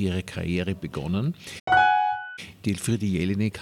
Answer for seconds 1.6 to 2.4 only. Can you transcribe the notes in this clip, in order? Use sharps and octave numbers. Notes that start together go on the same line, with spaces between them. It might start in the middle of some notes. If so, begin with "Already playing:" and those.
F#5 G#5 F#6